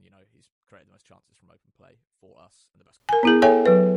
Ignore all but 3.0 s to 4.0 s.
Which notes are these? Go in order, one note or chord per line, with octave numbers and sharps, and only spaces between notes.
A#4 G#5
B3 E4 G#4
A4 C#5 E5 G5 G#5
F#3 B4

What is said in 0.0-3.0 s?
You know, he's created the most chances from open play for us and the best